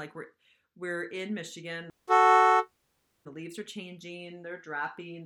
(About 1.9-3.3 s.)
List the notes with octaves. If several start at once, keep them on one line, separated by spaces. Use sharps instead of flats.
F#4 A4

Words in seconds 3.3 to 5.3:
The leaves are changing. They're dropping.